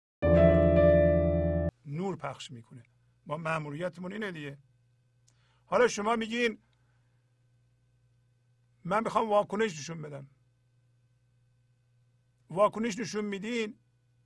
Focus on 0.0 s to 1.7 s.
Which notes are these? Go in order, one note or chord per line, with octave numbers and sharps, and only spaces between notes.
E2 D3 F3 D5
E5
D5
D5